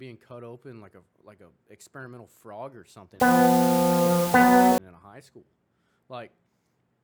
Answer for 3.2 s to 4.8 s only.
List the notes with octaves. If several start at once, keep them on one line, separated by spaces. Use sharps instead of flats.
F3 B3
F#3 B3